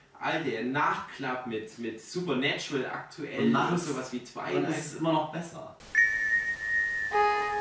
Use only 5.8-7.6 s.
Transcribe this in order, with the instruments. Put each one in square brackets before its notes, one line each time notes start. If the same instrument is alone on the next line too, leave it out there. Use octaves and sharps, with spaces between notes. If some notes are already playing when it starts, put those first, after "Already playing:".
[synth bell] A6 A#6
[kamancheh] G#4